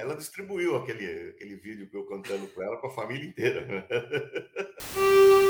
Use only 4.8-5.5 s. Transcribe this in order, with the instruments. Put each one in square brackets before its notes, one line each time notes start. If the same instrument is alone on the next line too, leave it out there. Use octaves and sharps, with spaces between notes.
[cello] G4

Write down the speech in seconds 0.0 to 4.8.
Ela distribuiu aquele, aquele vídeo que eu cantando com ela para a família inteira.